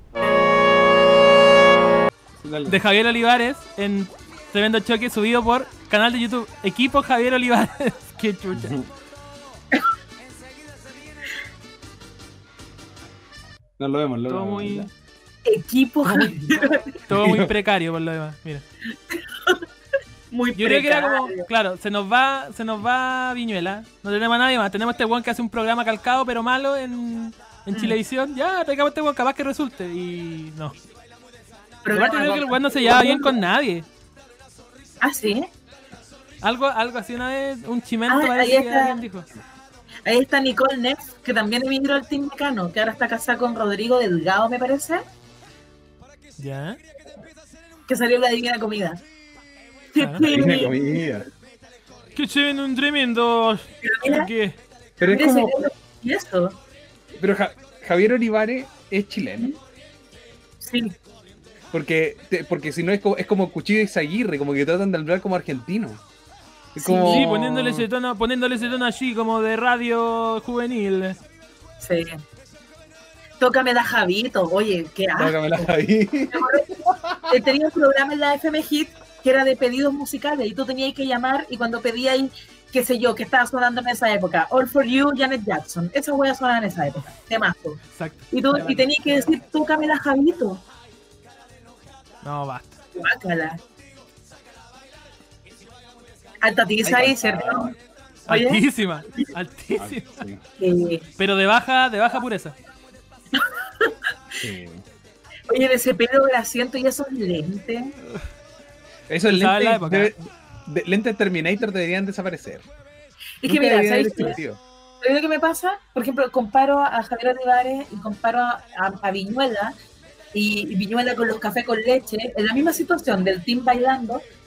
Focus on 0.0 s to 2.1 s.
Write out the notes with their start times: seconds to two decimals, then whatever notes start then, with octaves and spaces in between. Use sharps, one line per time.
0.15 A#2 F3 G#3 C#5
1.76 C#5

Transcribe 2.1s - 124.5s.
Olivares- de Javier Olivares en Tremendo Choque subido por canal de YouTube Equipo Javier Olivares. Qué chucha. No lo vemos, lo Todo vemos. muy, equipo Javier, todo muy precario por lo demás. Mira. muy Yo creo que era precario. como, claro, se nos va, se nos va Viñuela. No tenemos a nadie más. Tenemos este weón que hace un programa calcado pero malo en, Mm. en Chilevisión. Ya, traigamos este weón, capaz que resulte. Y no. Programa Aparte creo que el weón no se lleva bien con nadie. Ah, sí. Algo, algo así una vez, un chimento Ah, parece ahí que está. dijo. Ahí está Nicole Neff, que también emigró al Team Mecano, que ahora está casada con Rodrigo Delgado, me parece, Ya. que salió la Divina Comida. ¡Qué pene! comida. Que se ven un tremendo. mira. ¿Qué? Pero es como. dedo, ¿Y eso? Pero Ja- Javier Olivares es chileno. Sí. Porque, te- porque si no es como, es como Cuchillo y Zaguirre, como que tratan de hablar como argentino. Sí, como... Sí, poniéndole ese tono, poniéndole ese tono así como de radio juvenil. Sí. Tócame la Javito, oye, qué asco. Tócamela ahí. He tenido un programa en la FM Hit que era de pedidos musicales y tú tenías que llamar y cuando pedías, qué sé yo, que estaba sonando en esa época, All for You, Janet Jackson, esa wea sonaba en esa época, temazo. Exacto. Y, tú, y tenías que decir, tócame la Javito. No, basta. Guácala. Alta tiza ahí, ¿cierto? Oye, Altísima, altísima. Sí, eh, Pero de baja, de baja pureza. sí. oye, ese pelo grasiento y esos lentes. Esos ¿Sabes la lentes, época? debe- de- lentes Terminator deberían desaparecer. Es que Nunca mira, ¿sabes qué? existido. ¿Sabes lo que me pasa? Por ejemplo, comparo a Javier Olivares y comparo a, a Viñuela y, y Viñuela con los cafés con leche, en la misma situación del team bailando,